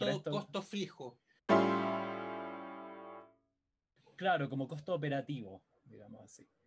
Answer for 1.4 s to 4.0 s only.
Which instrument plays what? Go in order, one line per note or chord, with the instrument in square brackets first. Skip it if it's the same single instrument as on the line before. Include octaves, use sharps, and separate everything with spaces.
[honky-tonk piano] A2 G3 C#4 F4 E5 C6